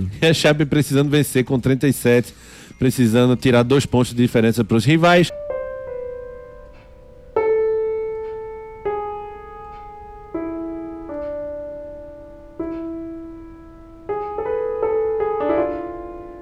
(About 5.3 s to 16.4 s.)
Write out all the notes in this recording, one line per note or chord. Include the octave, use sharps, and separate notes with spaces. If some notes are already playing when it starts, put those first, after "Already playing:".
Already playing: D5
C5
B4
A4
G#4
E4
D4
E4
G#4
A4
B4
A4
G#4
D4
E4
F4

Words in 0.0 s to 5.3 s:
e a Chape precisando vencer com 37, precisando tirar dois pontos de diferença para os rivais.